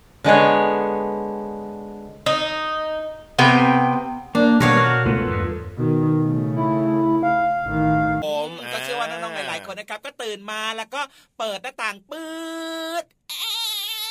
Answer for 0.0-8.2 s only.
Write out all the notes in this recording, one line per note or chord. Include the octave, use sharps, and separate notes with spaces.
D3 G#3 B3 C#5
D#4
C3 B3 G5
A#3 D4
B2 G3 B3 A#4 C#5 F5
F#4 F6
C#2 A3 B3 F4 A4 B4
E2 G2
B2 D#3
C#3 A3
E4
F5
A1 D#3